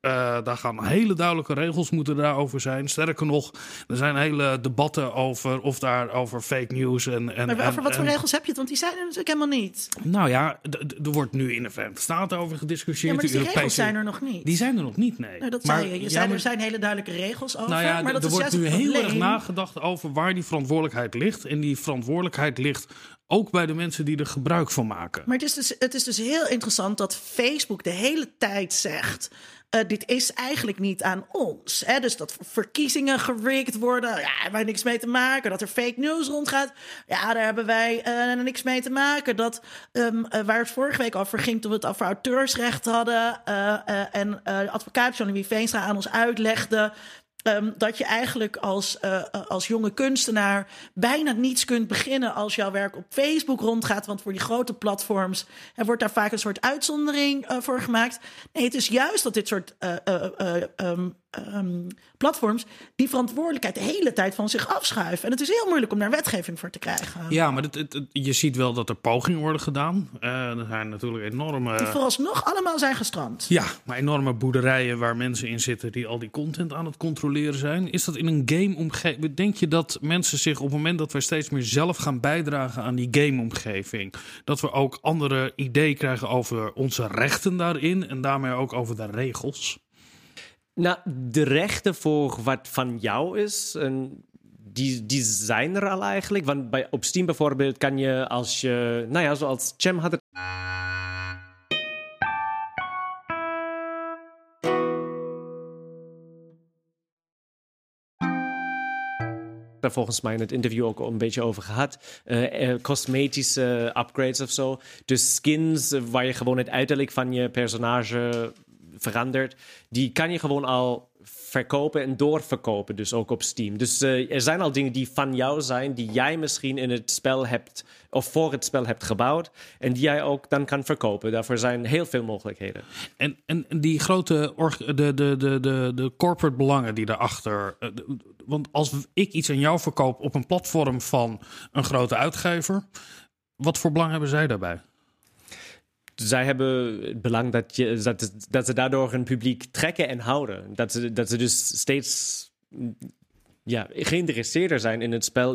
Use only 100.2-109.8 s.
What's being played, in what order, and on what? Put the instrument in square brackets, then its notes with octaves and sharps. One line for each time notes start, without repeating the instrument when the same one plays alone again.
[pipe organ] F#2 G#5 F#6
[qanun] D#5
[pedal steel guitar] G5 A5 D6
F#5 C#6
E4
[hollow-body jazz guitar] E3 B3 F#4
[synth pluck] F3 C4 D#4 [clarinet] G5
[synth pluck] A#2 E4